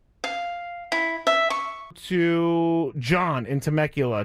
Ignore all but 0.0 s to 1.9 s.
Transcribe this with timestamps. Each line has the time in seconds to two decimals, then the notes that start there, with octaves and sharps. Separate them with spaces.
0.24 F5
0.92 E4
1.27 E5
1.50 C#6